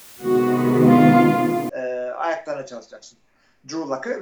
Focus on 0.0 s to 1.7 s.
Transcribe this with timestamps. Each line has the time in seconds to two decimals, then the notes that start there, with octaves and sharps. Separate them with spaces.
0.21 C3 D#3 G#3 B3 F#4
0.86 F4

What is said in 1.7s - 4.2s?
e, ayaklarına çalışacaksın. Drew Luck'ı